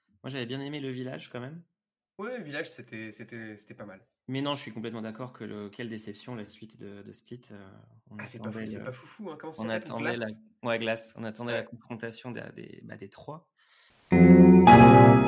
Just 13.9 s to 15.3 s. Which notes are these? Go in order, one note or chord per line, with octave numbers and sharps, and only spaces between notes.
F2 F#3
C2 A#2 G#4 E5 G#5